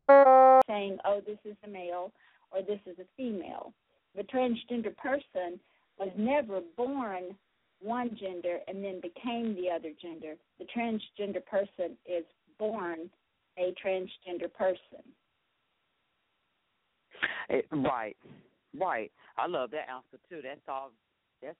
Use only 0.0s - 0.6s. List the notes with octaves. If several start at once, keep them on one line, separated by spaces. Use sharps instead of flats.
C#4
C4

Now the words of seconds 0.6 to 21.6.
saying, "Oh, this is a male or this is a female." The transgender person was never born one gender and then became the other gender. The transgender person is born a transgender person. It, right, right. I love that answer too. That's all. That